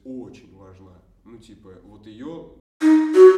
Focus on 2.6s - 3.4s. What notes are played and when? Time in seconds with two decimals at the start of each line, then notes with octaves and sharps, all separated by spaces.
2.82 D#4
3.15 F#4